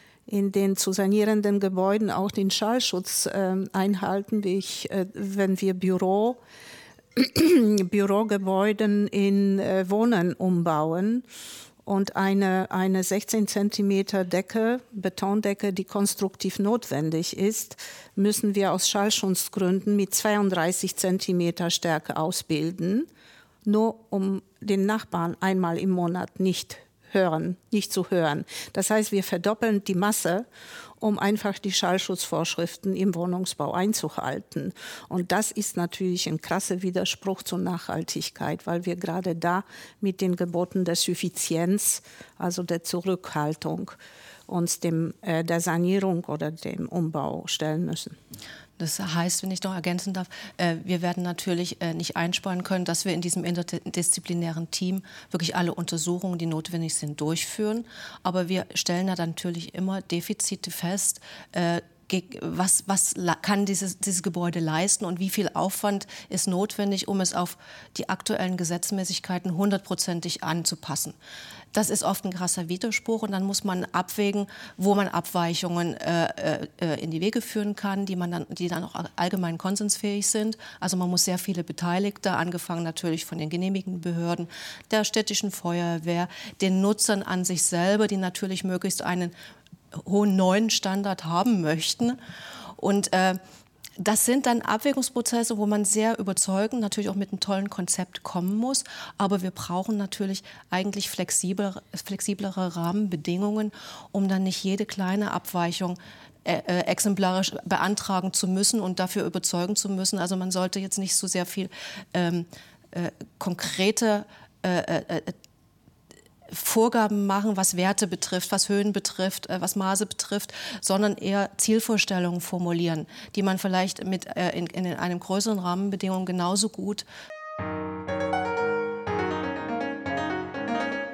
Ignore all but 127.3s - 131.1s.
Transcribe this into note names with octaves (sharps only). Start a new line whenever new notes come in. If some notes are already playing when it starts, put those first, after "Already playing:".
Already playing: D#5
F#2 D#3
F#2 D#3 C#5
C#5
F#5
A#4
G#2 D#3 A#4
F#2 D#3 G#4
F#4
D#4
C#4
G#2 D#3 D#4
A#3
C#4
F#2 C#3 C#4
D#4
F#4
G#2 D#3 C#4
A#3
D#4
C#4
C#4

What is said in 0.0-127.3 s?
in den zu sanierenden Gebäuden auch den Schallschutz äh, einhalten, wie ich, äh, wenn wir Büro, Bürogebäuden in äh, Wohnen umbauen und eine, eine 16 Zentimeter Decke, Betondecke, die konstruktiv notwendig ist, müssen wir aus Schallschutzgründen mit 32 Zentimeter Stärke ausbilden, nur um den Nachbarn einmal im Monat nicht hören, nicht zu hören. Das heißt, wir verdoppeln die Masse um einfach die Schallschutzvorschriften im Wohnungsbau einzuhalten. Und das ist natürlich ein krasser Widerspruch zur Nachhaltigkeit, weil wir gerade da mit den Geboten der Suffizienz, also der Zurückhaltung, uns dem, äh, der Sanierung oder dem Umbau stellen müssen. Das heißt, wenn ich noch ergänzen darf, äh, wir werden natürlich äh, nicht einsparen können, dass wir in diesem interdisziplinären Team wirklich alle Untersuchungen, die notwendig sind, durchführen. Aber wir stellen da natürlich immer Defizite fest, äh, was, was kann dieses, dieses Gebäude leisten und wie viel Aufwand ist notwendig, um es auf die aktuellen Gesetzmäßigkeiten hundertprozentig anzupassen. Das ist oft ein krasser Widerspruch und dann muss man abwägen, wo man Abweichungen äh, äh, in die Wege führen kann, die, man dann, die dann auch allgemein konsensfähig sind. Also man muss sehr viele Beteiligte, angefangen natürlich von den genehmigenden Behörden, der städtischen Feuerwehr, den Nutzern an sich selber, die natürlich möglichst einen hohen neuen Standard haben möchten. Und äh, das sind dann Abwägungsprozesse, wo man sehr überzeugend, natürlich auch mit einem tollen Konzept kommen muss. Aber wir brauchen natürlich eigentlich flexiblere, flexiblere Rahmenbedingungen, um dann nicht jede kleine Abweichung äh, äh, exemplarisch beantragen zu müssen und dafür überzeugen zu müssen. Also man sollte jetzt nicht so sehr viel ähm, äh, konkrete äh, äh Vorgaben machen, was Werte betrifft, was Höhen betrifft, äh, was Maße betrifft, sondern eher Zielvorstellungen formulieren, die man vielleicht mit, äh, in, in einem größeren Rahmenbedingungen genauso gut